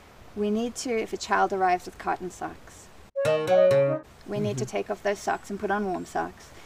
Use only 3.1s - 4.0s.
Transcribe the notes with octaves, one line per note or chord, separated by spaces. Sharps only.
C#5
D#3 D#5
F#3 F#5
D#5
C#3
D#4